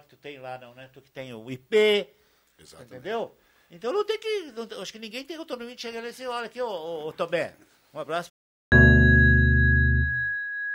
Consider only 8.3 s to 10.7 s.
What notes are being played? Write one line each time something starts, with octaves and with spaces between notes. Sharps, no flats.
D2 B2 G#6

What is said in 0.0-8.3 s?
que tu tem lá, não, né? Tu que tem o IP. Exatamente. Entendeu? Então não tem que. Não, acho que ninguém tem autonomia de chegar e dizer, olha aqui, ô, ô, ô Tomé, um abraço